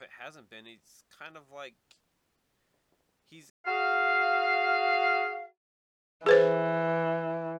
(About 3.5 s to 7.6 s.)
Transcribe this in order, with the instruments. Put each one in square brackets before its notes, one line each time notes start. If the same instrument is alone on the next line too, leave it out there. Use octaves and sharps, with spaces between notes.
[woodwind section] F#4 G#4 F5
[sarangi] E3 [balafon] G#4 B4 C5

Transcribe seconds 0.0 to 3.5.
it hasn't been, it's kind of like he's